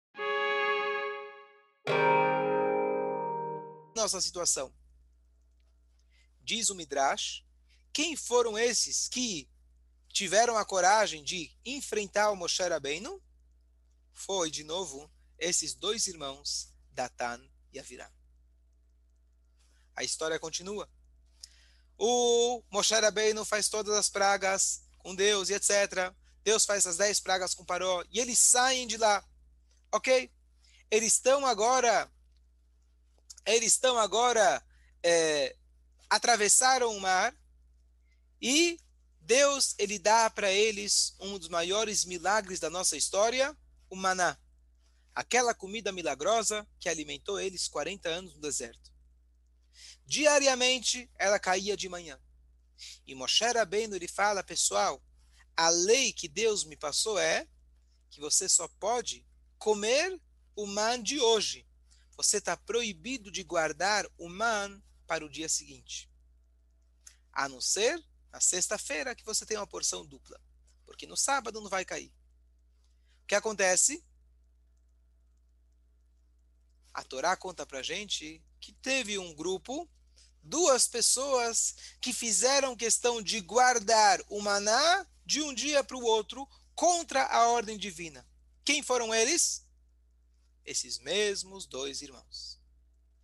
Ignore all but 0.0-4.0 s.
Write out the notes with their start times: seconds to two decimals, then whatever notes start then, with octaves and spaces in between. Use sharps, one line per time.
0.17 G#4 C#5
1.87 D#3 G3 C4 G#4 A#4